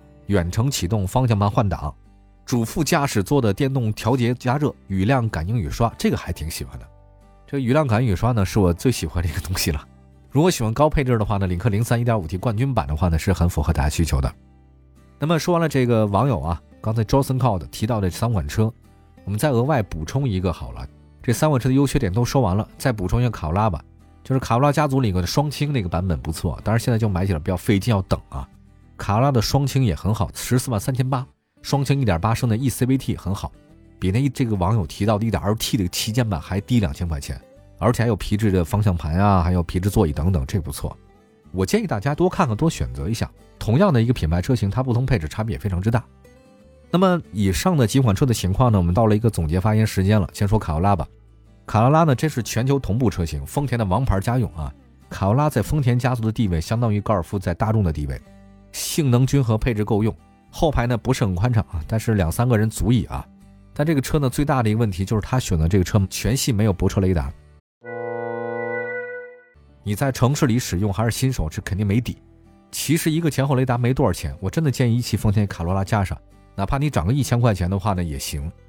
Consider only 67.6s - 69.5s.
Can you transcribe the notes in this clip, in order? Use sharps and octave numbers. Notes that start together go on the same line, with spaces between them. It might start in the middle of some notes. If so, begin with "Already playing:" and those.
A#2 B4